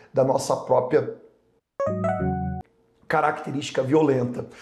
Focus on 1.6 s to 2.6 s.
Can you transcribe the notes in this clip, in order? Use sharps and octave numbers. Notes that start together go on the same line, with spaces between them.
C#5
G#2 F#3 D#5
E5
F#5
E2 C#3 F#3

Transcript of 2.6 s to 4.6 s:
característica violenta.